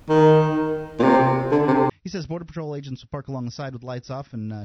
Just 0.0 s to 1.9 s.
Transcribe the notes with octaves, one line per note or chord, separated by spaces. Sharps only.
D#3
A#2
C3
D3
C3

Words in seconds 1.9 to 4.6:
He says Border Patrol agents will park along the side with lights off and uh,